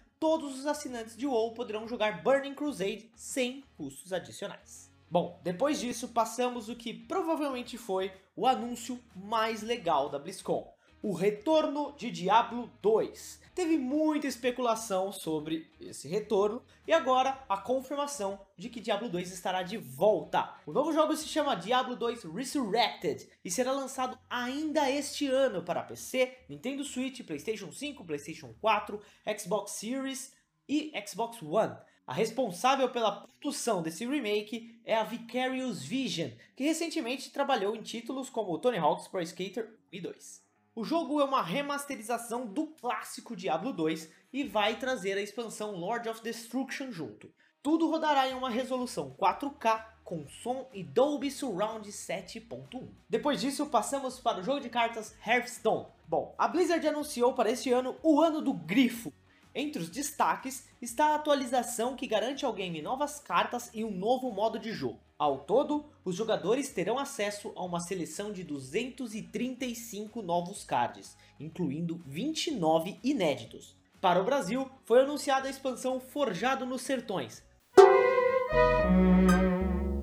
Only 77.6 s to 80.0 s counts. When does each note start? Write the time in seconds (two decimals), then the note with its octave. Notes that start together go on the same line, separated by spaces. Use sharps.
77.77 F#4 G4 A4 B4 C5
78.52 F1 B4 D#5
78.83 B1 F#3
79.29 D#6 G6
79.61 C#2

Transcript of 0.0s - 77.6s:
todos os assinantes de WoW poderão jogar Burning Crusade sem custos adicionais. Bom, depois disso passamos o que provavelmente foi o anúncio mais legal da BlizzCon, o retorno de Diablo 2. Teve muita especulação sobre esse retorno e agora a confirmação de que Diablo 2 estará de volta. O novo jogo se chama Diablo 2 Resurrected e será lançado ainda este ano para PC, Nintendo Switch, PlayStation 5, PlayStation 4, Xbox Series e Xbox One. A responsável pela produção desse remake é a Vicarious Vision, que recentemente trabalhou em títulos como Tony Hawk's Pro Skater 1 e 2. O jogo é uma remasterização do clássico Diablo 2 e vai trazer a expansão Lord of Destruction junto. Tudo rodará em uma resolução 4K com som e Dolby Surround 7.1. Depois disso, passamos para o jogo de cartas Hearthstone. Bom, a Blizzard anunciou para este ano o ano do grifo, entre os destaques está a atualização que garante ao game novas cartas e um novo modo de jogo. Ao todo, os jogadores terão acesso a uma seleção de 235 novos cards, incluindo 29 inéditos. Para o Brasil, foi anunciada a expansão Forjado nos Sertões.